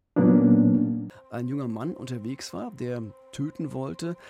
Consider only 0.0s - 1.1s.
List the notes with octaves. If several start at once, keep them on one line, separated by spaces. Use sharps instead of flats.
A#2 F#3 A#3 B3 C#4 D4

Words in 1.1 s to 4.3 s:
ein junger Mann unterwegs war, der töten wollte,